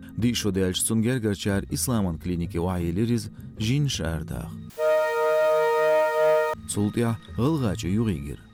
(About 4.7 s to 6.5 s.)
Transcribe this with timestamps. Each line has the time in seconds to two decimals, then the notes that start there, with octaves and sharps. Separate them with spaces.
4.79 A#4 D#5